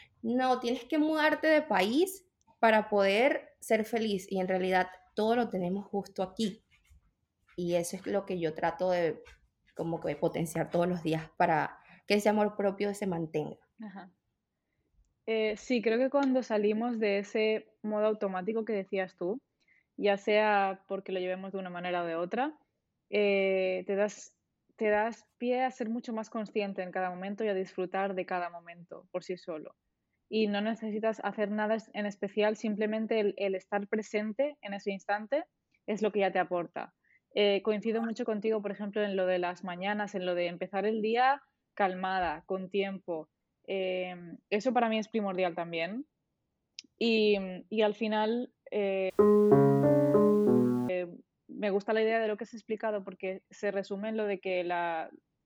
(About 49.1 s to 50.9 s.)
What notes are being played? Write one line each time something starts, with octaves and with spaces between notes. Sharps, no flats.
G#3
C#3
D4
G#3
B2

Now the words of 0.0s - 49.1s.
no, tienes que mudarte de país para poder ser feliz y en realidad todo lo tenemos justo aquí. Y eso es lo que yo trato de como que potenciar todos los días para que ese amor propio se mantenga. Eh, sí, creo que cuando salimos de ese modo automático que decías tú, ya sea porque lo llevemos de una manera o de otra, eh, te, das, te das pie a ser mucho más consciente en cada momento y a disfrutar de cada momento por sí solo y no necesitas hacer nada en especial, simplemente el, estar presente en ese instante es lo que ya te aporta. Eh, coincido mucho contigo, por ejemplo, en lo de las mañanas, en lo de empezar el día calmada, con tiempo. Eh, eso para mí es primordial también. Y, al final